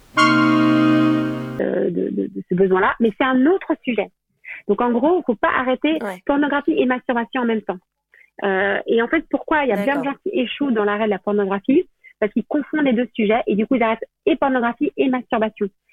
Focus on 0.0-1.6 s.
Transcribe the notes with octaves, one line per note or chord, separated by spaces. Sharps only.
C3 A#3 D#4 C6 C#6 F6